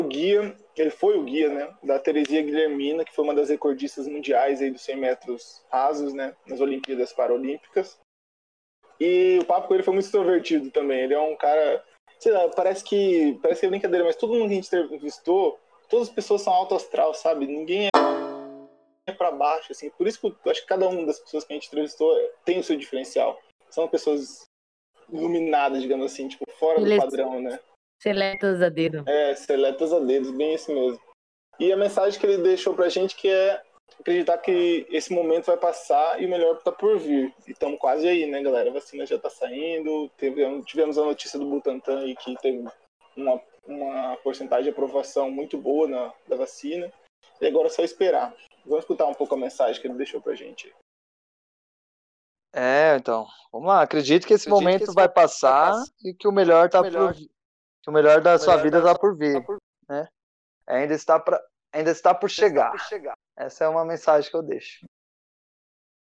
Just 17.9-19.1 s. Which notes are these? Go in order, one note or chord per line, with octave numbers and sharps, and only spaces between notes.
C#3 E4 D5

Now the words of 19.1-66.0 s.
é para baixo, assim. Por isso que eu acho que cada uma das pessoas que a gente entrevistou tem o seu diferencial. São pessoas iluminadas, digamos assim, tipo, fora do padrão, né? Seletas a dedo. É, seletas a dedo, bem isso mesmo. E a mensagem que ele deixou pra gente que é acreditar que esse momento vai passar e o melhor tá por vir. E estamos quase aí, né, galera? A vacina já tá saindo, teve, tivemos a notícia do Butantan aí que teve uma uma porcentagem de aprovação muito boa na, da vacina. E agora é só esperar. Vamos escutar um pouco a mensagem que ele deixou pra gente. É, então, vamos lá. Acredito que esse Acredito momento que esse vai, passar vai, passar e que o melhor tá melhor, por que o melhor da o sua melhor vida está por vir, tá por... né? Ainda está para ainda está por chegar. Está por chegar. Essa é uma mensagem que eu deixo.